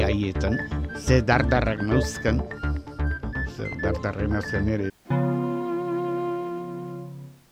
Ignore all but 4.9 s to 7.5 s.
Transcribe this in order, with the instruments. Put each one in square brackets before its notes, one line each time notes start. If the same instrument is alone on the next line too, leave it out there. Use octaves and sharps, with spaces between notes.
[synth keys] C#3 F3 B3 [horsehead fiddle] F4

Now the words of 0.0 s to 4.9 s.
gaietan, ze dardarrak nauzkan, ze dardarrak nauzkan ere